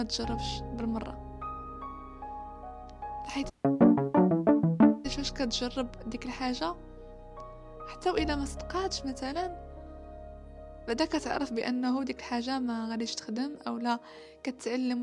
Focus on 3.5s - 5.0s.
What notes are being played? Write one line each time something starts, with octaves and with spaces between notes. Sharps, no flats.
C#3
F#3 A#3 D4
C#3
F#3 A#3 D4
E3
A3 D4
E3
A3 D4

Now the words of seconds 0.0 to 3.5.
تجربش بالمرة. حيت